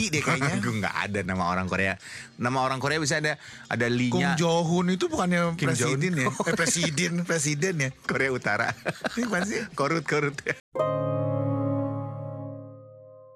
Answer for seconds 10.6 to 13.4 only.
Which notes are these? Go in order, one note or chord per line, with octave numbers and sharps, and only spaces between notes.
A2 D3 C#4 C5 D#5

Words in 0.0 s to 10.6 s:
Deh kayaknya. Gue nggak ada nama orang Korea. Nama orang Korea bisa ada ada Kung Lee-nya Jo Hoon itu bukannya Kim presiden ya? Eh, presiden, presiden ya. Korea Utara. Ini bukan sih? korut korut.